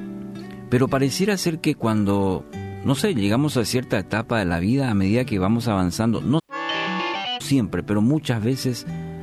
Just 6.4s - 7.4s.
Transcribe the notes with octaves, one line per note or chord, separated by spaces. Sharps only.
E3 D4 C#5
G4 D#5
F#3
F4
D5 G5
B4 F#5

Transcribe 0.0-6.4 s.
pero pareciera ser que cuando, no sé, llegamos a cierta etapa de la vida, a medida que vamos avanzando, no